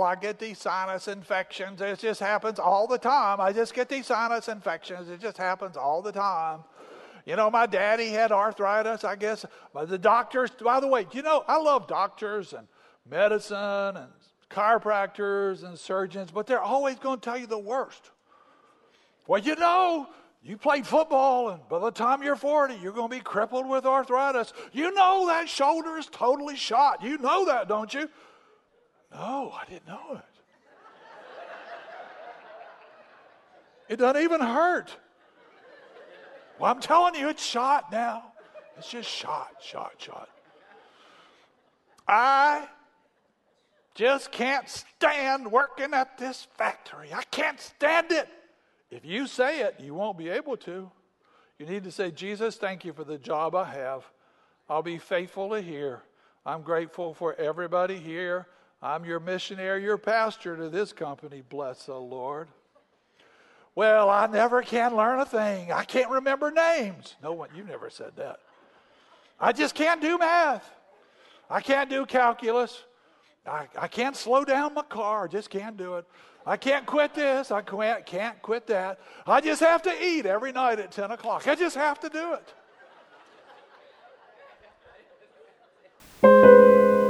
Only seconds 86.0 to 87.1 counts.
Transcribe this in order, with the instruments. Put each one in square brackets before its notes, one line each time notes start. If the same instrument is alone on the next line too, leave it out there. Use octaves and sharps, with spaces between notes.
[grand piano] G#3 C5
G#3 B4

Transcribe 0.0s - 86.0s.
I get these sinus infections. It just happens all the time. I just get these sinus infections. It just happens all the time. You know, my daddy had arthritis, I guess. But the doctors, by the way, you know, I love doctors and medicine and chiropractors and surgeons, but they're always going to tell you the worst. Well, you know, you played football, and by the time you're 40, you're going to be crippled with arthritis. You know that shoulder is totally shot. You know that, don't you? No, I didn't know it. It doesn't even hurt. Well, I'm telling you, it's shot now. It's just shot, shot, shot. I just can't stand working at this factory. I can't stand it. If you say it, you won't be able to. You need to say, Jesus, thank you for the job I have. I'll be faithful to here. I'm grateful for everybody here. I'm your missionary, your pastor to this company. Bless the Lord. Well, I never can learn a thing. I can't remember names. No one, you never said that. I just can't do math. I can't do calculus. I, I can't slow down my car. I just can't do it. I can't quit this. I can't, can't quit that. I just have to eat every night at 10 o'clock. I just have to do it.